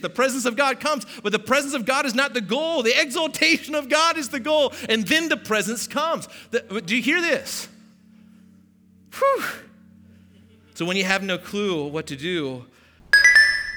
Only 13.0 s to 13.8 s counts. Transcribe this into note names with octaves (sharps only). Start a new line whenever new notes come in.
G#6
B6
A6